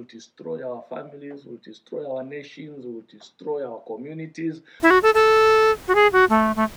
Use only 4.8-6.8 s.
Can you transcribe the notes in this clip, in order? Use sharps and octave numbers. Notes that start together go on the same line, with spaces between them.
E4
F#4
A4
A4
F#4
G#4
F#4
A3
A3